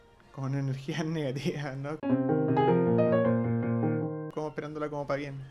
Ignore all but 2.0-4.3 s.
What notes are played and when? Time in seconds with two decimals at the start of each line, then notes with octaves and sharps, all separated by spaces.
2.03 C#4
2.09 C3 C4
2.29 D#3
2.48 C3
2.57 G#4
2.67 F3 A#4
2.87 A#2
2.98 D#5
3.06 A#2
3.12 C#5
3.24 A#2 C5
3.44 A#2
3.63 A#2
3.83 D#3
4.02 D#3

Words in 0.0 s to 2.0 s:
con energías negativas, ¿no?